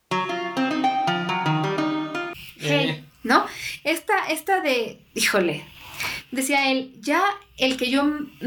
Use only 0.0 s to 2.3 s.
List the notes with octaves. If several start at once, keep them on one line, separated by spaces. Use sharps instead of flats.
F#3
F4
C4
D#4
G5
F3
F#3
D#3
G3
D#4
F4